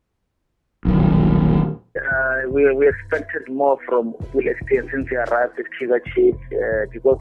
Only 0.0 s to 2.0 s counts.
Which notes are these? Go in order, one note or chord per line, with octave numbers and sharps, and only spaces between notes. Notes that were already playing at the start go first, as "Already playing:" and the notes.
D#1 B1